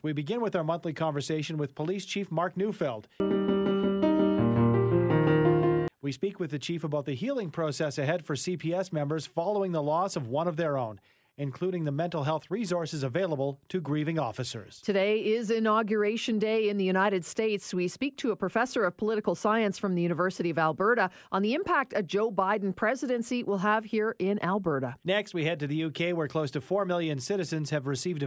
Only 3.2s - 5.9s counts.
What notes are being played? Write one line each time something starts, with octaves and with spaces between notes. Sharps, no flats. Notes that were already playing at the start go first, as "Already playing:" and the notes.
Already playing: G3 D#4
G3
G3
G3
G3
D#4
G3
A#2
A#2
G4
F3
D#3
D#3
F4
F4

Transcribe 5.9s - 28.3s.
We speak with the Chief about the healing process ahead for CPS members following the loss of one of their own including the mental health resources available to grieving officers. Today is Inauguration Day in the United States. We speak to a professor of political science from the University of Alberta on the impact a Joe Biden presidency will have here in Alberta. Next, we head to the UK, where close to 4 million citizens have received a